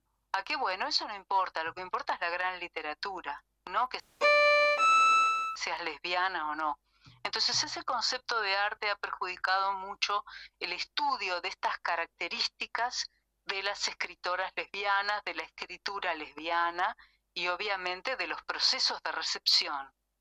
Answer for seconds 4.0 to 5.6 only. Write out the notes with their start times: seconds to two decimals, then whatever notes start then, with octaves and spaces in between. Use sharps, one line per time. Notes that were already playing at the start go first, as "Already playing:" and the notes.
4.21 D5
4.79 E6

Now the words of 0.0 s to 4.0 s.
A qué bueno, eso no importa, lo que importa es la gran literatura, no que